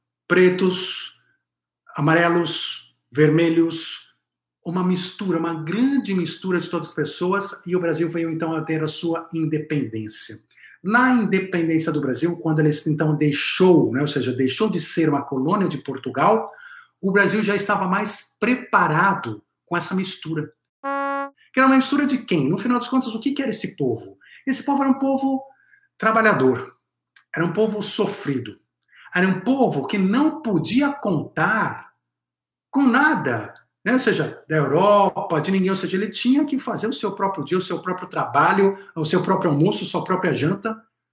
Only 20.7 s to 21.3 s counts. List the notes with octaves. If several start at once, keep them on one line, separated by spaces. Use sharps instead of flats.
C#4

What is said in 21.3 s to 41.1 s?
Que era uma mistura de quem? No final das contas, o que era esse povo? Esse povo era um povo trabalhador, era um povo sofrido, era um povo que não podia contar com nada, né? ou seja, da Europa, de ninguém, ou seja, ele tinha que fazer o seu próprio dia, o seu próprio trabalho, o seu próprio almoço, sua própria janta,